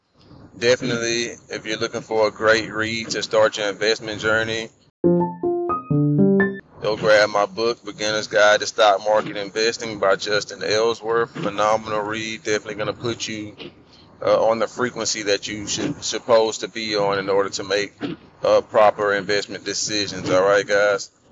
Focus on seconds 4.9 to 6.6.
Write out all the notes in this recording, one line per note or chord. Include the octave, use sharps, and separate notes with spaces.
F3
A5
F4
D#6
D3
G3
A6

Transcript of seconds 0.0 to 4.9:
definitely, if you're looking for a great read to start your investment journey,